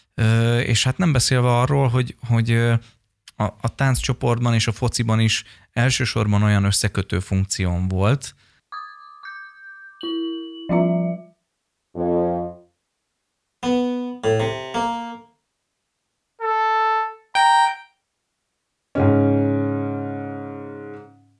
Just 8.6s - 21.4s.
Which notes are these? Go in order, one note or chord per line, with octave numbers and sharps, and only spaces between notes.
D6 D#6
D6 G6
E4 F#7
F3 G3 F4 E5
F2
B3
A2
C3
A#3
A4
G5 A#5
G#2 C#3 C#4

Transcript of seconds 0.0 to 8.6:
És hát nem beszélve arról, hogy, hogy a, a tánccsoportban és a fociban is elsősorban olyan összekötő funkción volt,